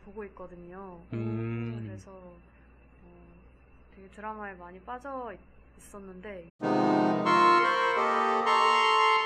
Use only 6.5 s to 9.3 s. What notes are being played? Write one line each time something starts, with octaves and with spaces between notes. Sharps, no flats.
C3 D#3 F3 G#3 B3 D#4
F4 A#4 C6 C#6 E6
A#4 C5 B5 C#6
A#3 G4 A4 D#5
A4 A#5 C6 C#6